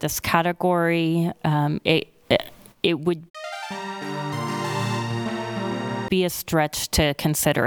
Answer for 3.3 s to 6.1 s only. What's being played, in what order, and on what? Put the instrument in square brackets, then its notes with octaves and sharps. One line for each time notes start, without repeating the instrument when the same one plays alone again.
[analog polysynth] D#5
F5
G5
A5
G3 A#5
G3
D3 A#5
D3
A#2 C6
G3 A#5
G3 A5
A#2 A#5
A#2
A#2
A3
A#2
G3
C3
C3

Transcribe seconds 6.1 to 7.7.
be a stretch to consider